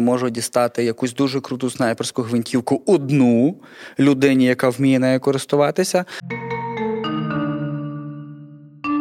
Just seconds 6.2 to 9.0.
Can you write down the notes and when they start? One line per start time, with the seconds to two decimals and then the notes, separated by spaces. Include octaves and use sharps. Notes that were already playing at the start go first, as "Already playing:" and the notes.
Already playing: C3 F3
6.30 A#3 A#4
6.50 A#3 A#4
6.77 A3 A4
7.04 D#3 D#4
7.30 D3 D4
8.84 D4